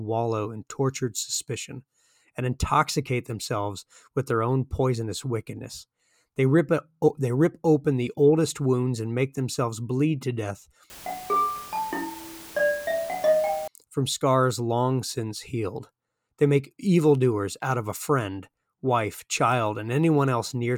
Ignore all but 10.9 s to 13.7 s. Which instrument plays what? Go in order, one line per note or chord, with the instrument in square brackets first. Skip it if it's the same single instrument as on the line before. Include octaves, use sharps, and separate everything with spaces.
[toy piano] F#5
G#4
A5
E4
D5
E5
F#5
D#5
G5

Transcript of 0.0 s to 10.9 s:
wallow in tortured suspicion and intoxicate themselves with their own poisonous wickedness. They rip, they rip open the oldest wounds and make themselves bleed to death